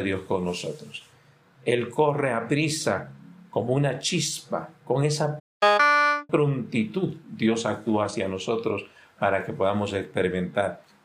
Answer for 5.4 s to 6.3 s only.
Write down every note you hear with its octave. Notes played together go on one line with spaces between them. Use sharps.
G#3
D4